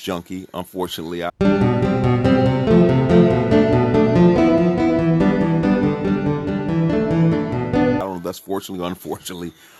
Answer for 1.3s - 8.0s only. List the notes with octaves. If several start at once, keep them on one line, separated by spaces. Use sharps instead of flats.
G3 D4
B2
G3 C4
B2
G3 C4
C3
F3 A3
C3
F3 A3
B2
A3 D4
B2
A3 D4
F3
B3 E4
F3
B3 E4
E3
G3 B3 D4
E3
G3 B3 D4
D3
G3 D4
D3
G3 D4
E3
A3 D4
E3
A3 D4
B2
B3 D4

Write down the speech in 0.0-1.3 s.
junkie, unfortunately. I